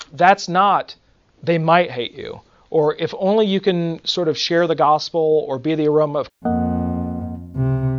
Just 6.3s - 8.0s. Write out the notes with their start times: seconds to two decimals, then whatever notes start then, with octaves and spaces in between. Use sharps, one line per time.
6.45 F2 A#3 D#5 F#5
7.56 C#2 C3